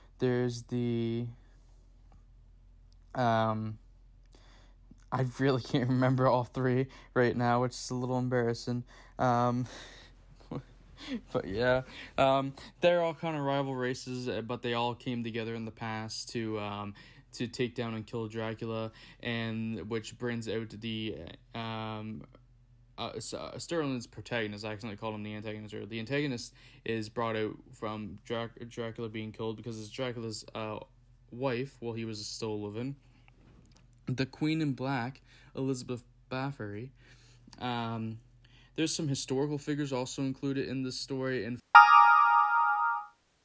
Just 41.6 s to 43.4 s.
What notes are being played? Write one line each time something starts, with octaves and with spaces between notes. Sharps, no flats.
G#5 A#5 D6 D#6 F6